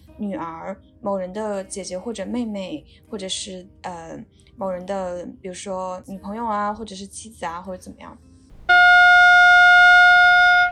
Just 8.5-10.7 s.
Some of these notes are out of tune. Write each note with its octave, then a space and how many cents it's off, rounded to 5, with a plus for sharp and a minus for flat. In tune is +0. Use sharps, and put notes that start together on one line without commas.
F5 +40